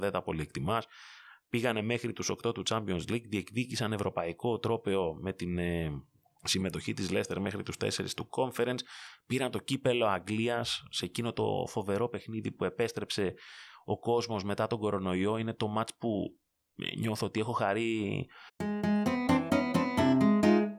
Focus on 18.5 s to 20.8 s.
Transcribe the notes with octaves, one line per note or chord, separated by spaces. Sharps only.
G#3
G#3
B3 C4
E3 C4 D4
B3 C#4 D#4
B3 C4 D4
C3 D4 E4
G#3
G#3 D#4 F4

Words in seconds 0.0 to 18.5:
δεν τα πολύ εκτιμά. Πήγανε μέχρι τους 8 του Champions League, διεκδίκησαν ευρωπαϊκό τρόπεο με την ε, συμμετοχή της Leicester μέχρι τους 4 του Conference, πήραν το κύπελο Αγγλίας σε εκείνο το φοβερό παιχνίδι που επέστρεψε ο κόσμος μετά τον κορονοϊό, είναι το match που ε, νιώθω ότι έχω χαρεί